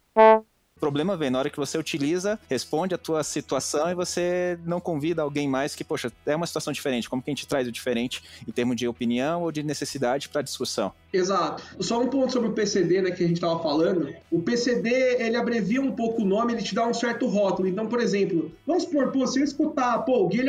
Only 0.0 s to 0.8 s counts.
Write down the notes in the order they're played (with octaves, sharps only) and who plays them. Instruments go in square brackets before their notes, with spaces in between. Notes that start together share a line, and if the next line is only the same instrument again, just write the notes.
[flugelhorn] A3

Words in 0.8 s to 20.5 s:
problema vem na hora que você utiliza, responde a tua situação e você não convida alguém mais que, poxa, é uma situação diferente. Como que a gente traz o diferente em termos de opinião ou de necessidade para discussão? Exato. Só um ponto sobre o PCD, né, que a gente estava falando. O PCD, ele abrevia um pouco o nome, ele te dá um certo rótulo. Então, por exemplo, vamos supor, pô, se eu escutar, pô, o Gui, ele